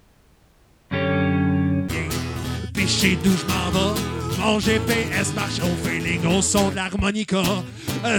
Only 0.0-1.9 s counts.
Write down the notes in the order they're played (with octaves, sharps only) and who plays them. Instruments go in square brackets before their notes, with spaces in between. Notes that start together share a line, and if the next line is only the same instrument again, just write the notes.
[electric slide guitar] F#2 D3 C#4 G4 A4 C#5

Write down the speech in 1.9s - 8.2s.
viens? Puis chez d'où je m'en vais? Mon GPS marche au feeling au son de l'harmonica. Euh,